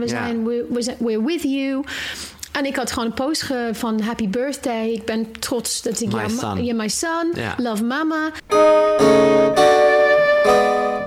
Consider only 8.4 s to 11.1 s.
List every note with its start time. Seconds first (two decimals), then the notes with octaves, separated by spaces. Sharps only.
8.52 D#4 G#4
8.99 C#3 A3 C#4 D#4
9.57 D4 F#4 A4 D5
10.45 G#3 B3 E5